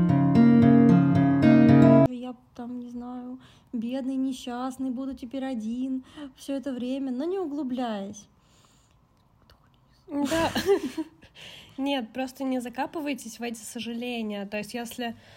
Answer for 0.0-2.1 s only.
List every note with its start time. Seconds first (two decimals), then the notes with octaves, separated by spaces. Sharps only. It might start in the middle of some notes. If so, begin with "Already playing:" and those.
Already playing: F3 D#4
0.09 C#3
0.35 A#3
0.62 C#3
0.89 F3
1.15 C#3
1.42 A#3 D#4
1.69 C#3
1.82 E4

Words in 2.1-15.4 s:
же я там, не знаю, бедный, несчастный, буду теперь один все это время, но не углубляясь. Да. Нет, просто не закапывайтесь в эти сожаления. То есть, если